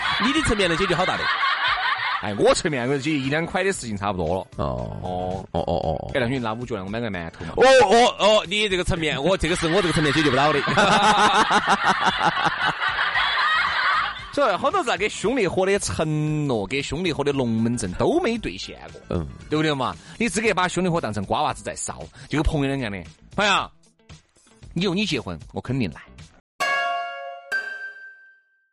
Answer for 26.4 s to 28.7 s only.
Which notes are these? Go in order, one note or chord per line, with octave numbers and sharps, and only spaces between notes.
C#5 F5 C#6
G6